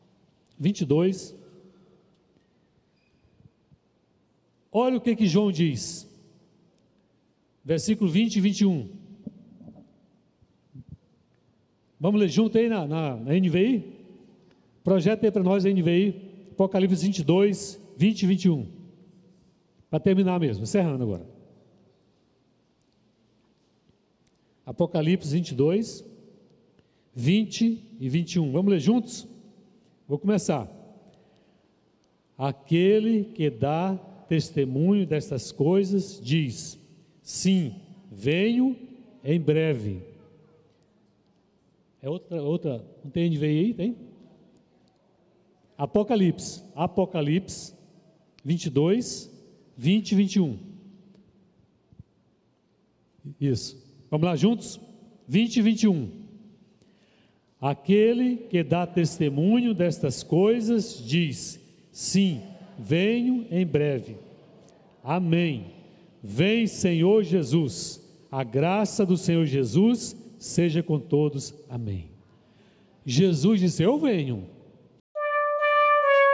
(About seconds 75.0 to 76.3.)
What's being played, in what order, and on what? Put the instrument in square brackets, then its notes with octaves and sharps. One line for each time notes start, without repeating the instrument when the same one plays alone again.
[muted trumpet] D5
D5
C#5